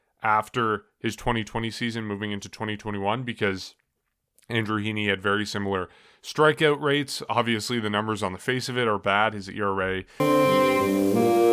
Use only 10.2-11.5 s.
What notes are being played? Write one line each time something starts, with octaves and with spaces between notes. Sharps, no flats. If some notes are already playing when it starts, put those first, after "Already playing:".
Already playing: D3 C4
G2
G2
A#2 A#3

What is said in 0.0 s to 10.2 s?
after his 2020 season moving into 2021 because Andrew Heaney had very similar strikeout rates. Obviously, the numbers on the face of it are bad. His ERA